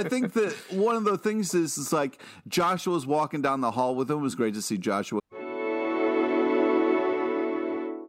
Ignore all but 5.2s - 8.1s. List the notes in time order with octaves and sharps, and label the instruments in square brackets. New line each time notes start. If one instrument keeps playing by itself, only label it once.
[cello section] B3 D4 E4 F#4 A4 C#5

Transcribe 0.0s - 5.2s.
think that one of the things is, is like Joshua was walking down the hall with him. It was great to see Joshua